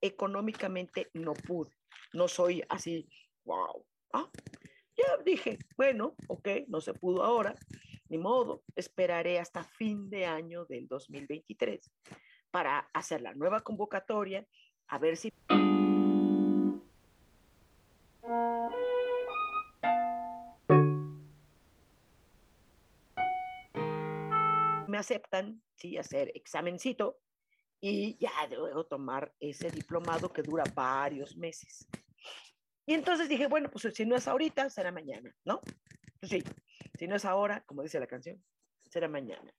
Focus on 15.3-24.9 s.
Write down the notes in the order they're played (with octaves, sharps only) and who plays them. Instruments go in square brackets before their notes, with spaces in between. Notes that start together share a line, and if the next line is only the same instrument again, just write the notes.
[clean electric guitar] G3 G#3 B3 D4 F4 D#5
[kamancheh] A#3
B4
D#6
[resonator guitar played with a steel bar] B3 F5 A5
[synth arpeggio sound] D3 F#4 C#5 C#6 G#6 D#7
[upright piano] F#5
[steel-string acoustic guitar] D#3 G#3
[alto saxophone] A4